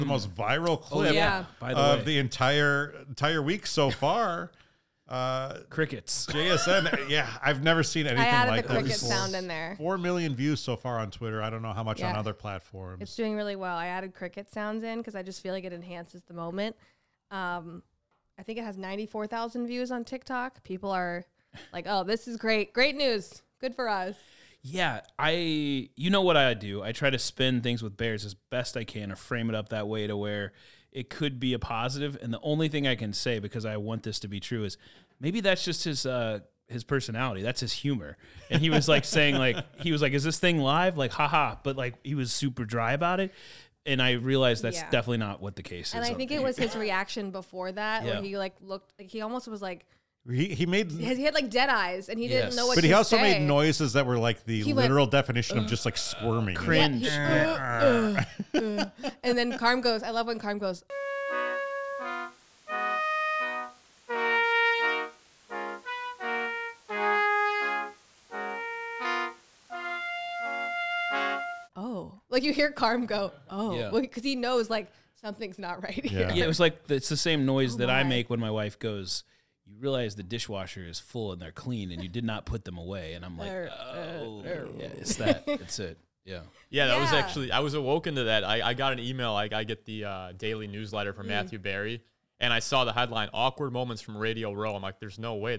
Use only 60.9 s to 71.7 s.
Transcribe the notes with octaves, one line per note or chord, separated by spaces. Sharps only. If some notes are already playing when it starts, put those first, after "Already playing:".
Already playing: C#5
B3 D#4 F#4
B3 F4
G#3 B3 F#4 D#5
B3 D#4 F#4
A#3 D#4 F#4 A#4
A#3 D#4 F#4
G#3 C#4 F4 A#4
B4
A#3 D#4 F#4 A#4
G#3 D#4 F#4 G#4
G#3 C#4 F4
G#3 C#4 F#4 A#4
B3 F4
B3 F4 F5
A#3 C#4 F4
G#3 C#4 F#4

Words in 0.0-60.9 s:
the most viral clip oh, yeah. By the of way, the entire entire week so far. crickets. JSN, yeah, I've never seen anything I added like the cricket this. sound in there. Four million views so far on Twitter. I don't know how much on other platforms. It's doing really well. I added cricket sounds in because I just feel like it enhances the moment. Um, I think it has 94,000 views on TikTok. People are like, oh, this is great. Great news. Good for us. Yeah, I you know what I do. I try to spin things with bears as best I can or frame it up that way to where it could be a positive. And the only thing I can say because I want this to be true is maybe that's just his uh his personality. That's his humor. And he was like saying like he was like, Is this thing live? Like haha, but like he was super dry about it. And I realized that's Yeah. definitely not what the case is. And. I think it was his reaction before that Yeah. where he like looked like he almost was like He, he made, he had like dead eyes and he Yes. didn't know what to say. but to he also say. made noises that were like the He went, literal definition of just like squirming. cringe. And then Carm goes, I love when Carm goes,